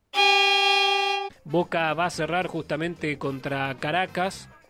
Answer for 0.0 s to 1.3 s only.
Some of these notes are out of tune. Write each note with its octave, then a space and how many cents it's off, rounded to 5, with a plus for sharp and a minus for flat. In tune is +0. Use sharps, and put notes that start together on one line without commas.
G4 +0 G#5 -40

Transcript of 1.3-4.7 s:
Boca va a cerrar justamente contra Caracas